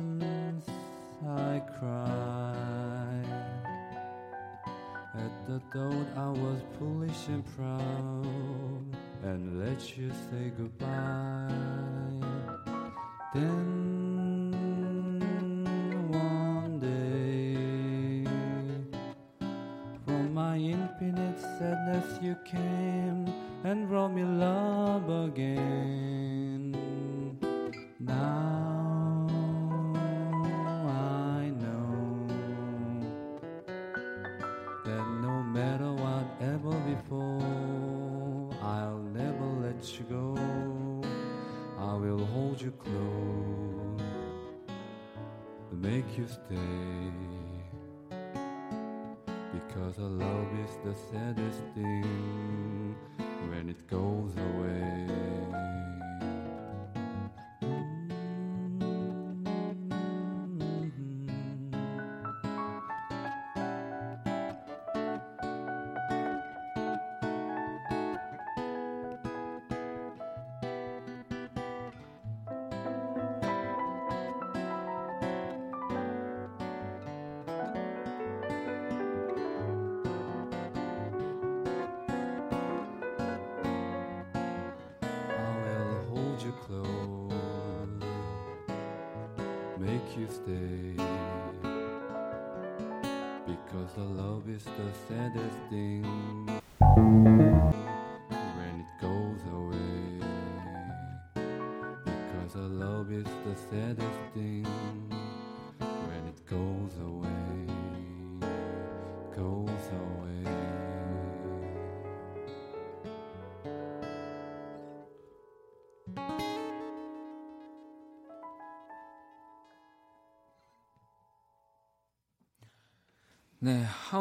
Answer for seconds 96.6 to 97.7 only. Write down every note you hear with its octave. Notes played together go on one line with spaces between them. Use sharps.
F#1
A2
A2
D#3
D#2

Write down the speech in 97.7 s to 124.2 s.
when it goes away. Because the love is the saddest thing 네,